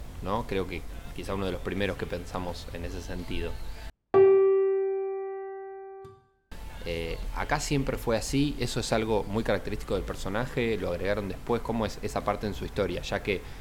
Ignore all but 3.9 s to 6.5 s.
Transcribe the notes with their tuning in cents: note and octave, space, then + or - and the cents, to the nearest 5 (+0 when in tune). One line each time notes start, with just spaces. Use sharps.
G4 -20